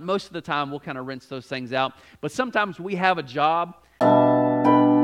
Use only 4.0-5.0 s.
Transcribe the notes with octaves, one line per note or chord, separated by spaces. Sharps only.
B2 G3 D4 E5 A5
B2 B3 D4 G5 B5